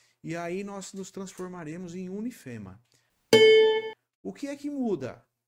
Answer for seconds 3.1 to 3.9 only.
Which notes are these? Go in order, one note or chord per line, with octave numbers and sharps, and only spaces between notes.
A4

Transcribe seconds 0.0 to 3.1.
e aí nós nos transformaremos em Unifema.